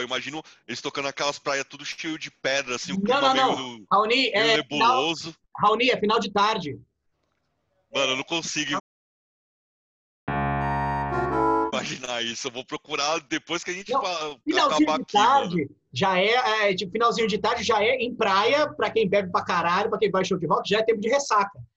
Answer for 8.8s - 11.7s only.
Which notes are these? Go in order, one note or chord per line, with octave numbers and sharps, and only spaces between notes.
C#2
A#5
B2 F4 F#4
C#4 E4 A4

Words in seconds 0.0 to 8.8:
Eu imagino eles tocando aquelas praias tudo cheio de pedra, assim, o Não, clima não, meio, não. Raoni, meio é, final, nebuloso. Raoni, é final de tarde. Mano, eu não consigo Não.